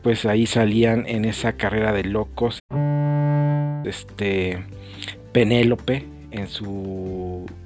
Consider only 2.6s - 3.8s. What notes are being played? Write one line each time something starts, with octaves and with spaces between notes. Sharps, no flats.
D3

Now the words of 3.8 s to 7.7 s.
este Penélope en su